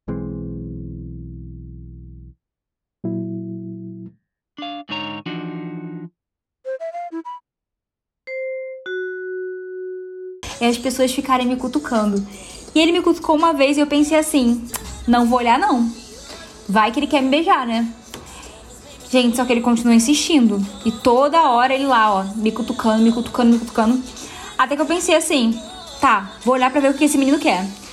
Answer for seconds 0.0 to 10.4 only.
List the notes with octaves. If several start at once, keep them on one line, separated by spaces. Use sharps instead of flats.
B1 E3 G#3 C4
A#2 F#3 E4
D4 F5
G#2 D3 D#4 C#5 A#5
E3 F3 D4 D#4 F#4
C5
E5
F5
E4
B5
C5
F#4